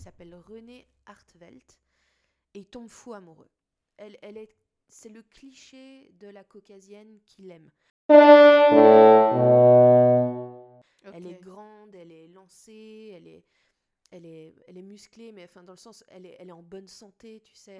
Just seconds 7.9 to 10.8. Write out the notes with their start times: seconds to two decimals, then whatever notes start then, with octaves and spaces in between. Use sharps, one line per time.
8.10 D4
8.71 A2
9.32 B2